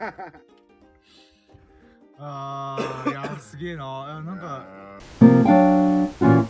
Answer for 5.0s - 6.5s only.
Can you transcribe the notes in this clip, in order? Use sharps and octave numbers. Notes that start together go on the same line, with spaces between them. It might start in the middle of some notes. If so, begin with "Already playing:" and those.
C3 F3 A#3
F#3 D4 F5 G5
A#2 E3 C#4 F4 F#4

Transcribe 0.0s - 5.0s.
あー、いや、すげえな。なんか、